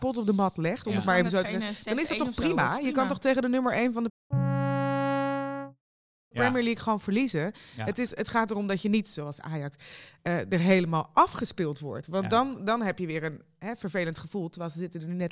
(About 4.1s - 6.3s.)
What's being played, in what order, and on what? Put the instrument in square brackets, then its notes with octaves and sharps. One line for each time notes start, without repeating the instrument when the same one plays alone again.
[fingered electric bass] C3 F#3 [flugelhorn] C#4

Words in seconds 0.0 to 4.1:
pot op de mat legt, om Ja. het maar even zo te zeggen. Dan is dat 6-1 toch prima? Je kan toch tegen de nummer 1 van de.